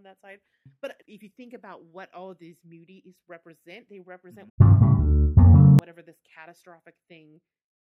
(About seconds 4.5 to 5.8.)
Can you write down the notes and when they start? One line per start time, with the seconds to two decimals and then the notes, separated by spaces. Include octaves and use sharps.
4.60 G2 C3 D#3 F3
4.80 A2 C#3 G3
4.98 D2
5.37 F2 A#3 B3
5.53 C#3 F#3 A3